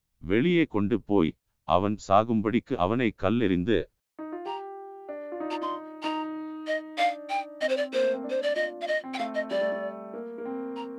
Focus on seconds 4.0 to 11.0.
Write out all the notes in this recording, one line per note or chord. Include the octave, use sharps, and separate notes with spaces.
D#4
F4
G4 A#5
D4
F4
D#4
F4 A#5
D#4 C6
D#4 A#5
D#5
D4 F5
G5
C4 D#5
C5
D5
A#3 C5
A3
C4
D4
C5
D5
F4 D#5
F5
D#5
C4
G5
A3 F5
D#5
G3 D5
A3
A3
A#3
A#3
C4
A#5